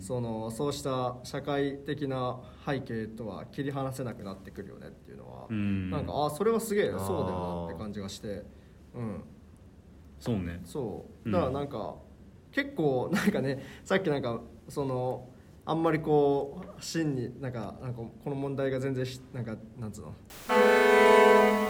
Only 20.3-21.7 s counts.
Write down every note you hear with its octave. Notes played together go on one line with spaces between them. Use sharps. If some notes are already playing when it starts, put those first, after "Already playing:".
G#3 A3 B3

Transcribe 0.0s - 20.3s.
そのそうした社会的な背景とは切り離せなくなってくるよねっていうのは、うん。なんかあそれはすげえそうだよなって感じがしてうん。そうね。そう。だからなんか、結構なんかねさっきなんかそのあんまりこう真になんかなんかこの問題が全然しなんかなんつうの？